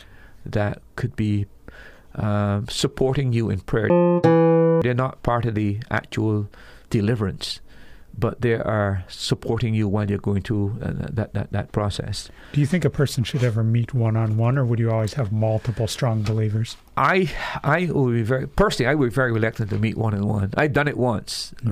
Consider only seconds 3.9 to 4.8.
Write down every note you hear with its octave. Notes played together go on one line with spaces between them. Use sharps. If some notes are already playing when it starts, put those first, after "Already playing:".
Already playing: F3
E3